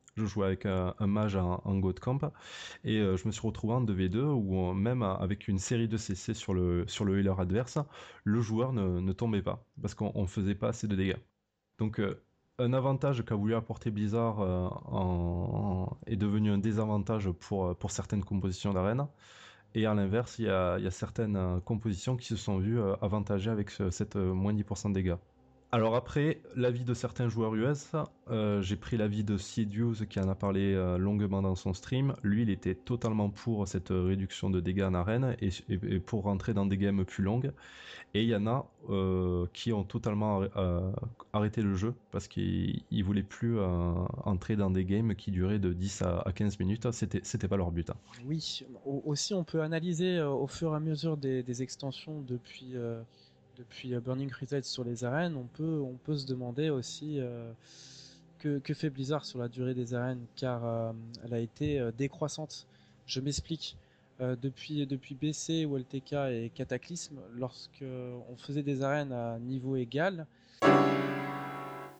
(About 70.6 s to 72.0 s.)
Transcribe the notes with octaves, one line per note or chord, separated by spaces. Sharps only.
B1 C#3 G3 D4 E4 C#5